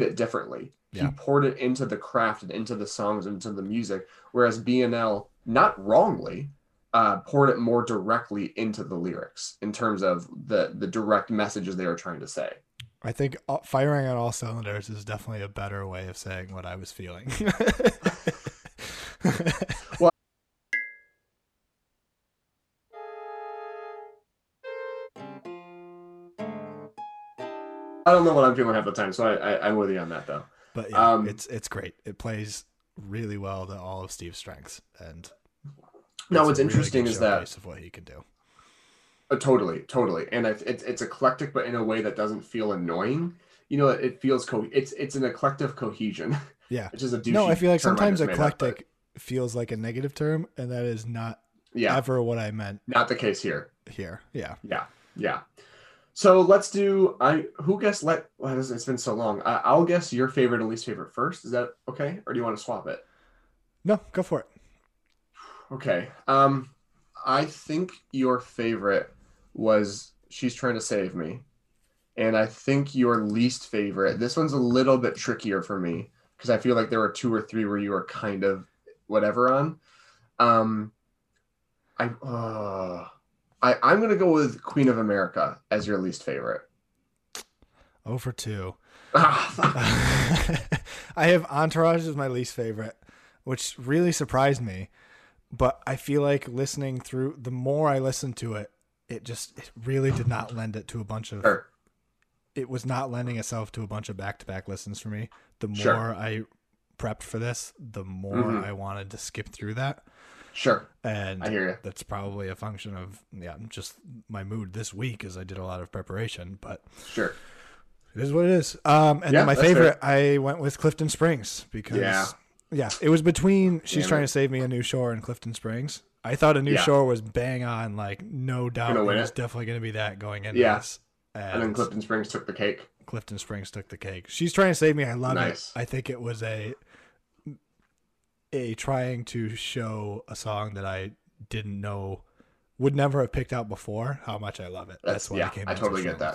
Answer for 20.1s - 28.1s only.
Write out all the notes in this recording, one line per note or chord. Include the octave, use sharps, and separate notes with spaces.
G#6 B6 C7
G#4 A4 D#5 F5 G#5
A4 A#4 C5
C#3 G3 C4
F3 F4
G#2 D3 G#3 A3
G#5
D4 E4 F4 G4 D#5 A5